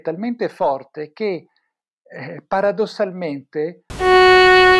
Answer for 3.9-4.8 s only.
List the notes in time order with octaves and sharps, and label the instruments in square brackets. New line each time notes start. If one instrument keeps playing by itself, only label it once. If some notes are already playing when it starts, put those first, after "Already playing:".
[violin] F#4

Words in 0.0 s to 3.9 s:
talmente forte che eh, paradossalmente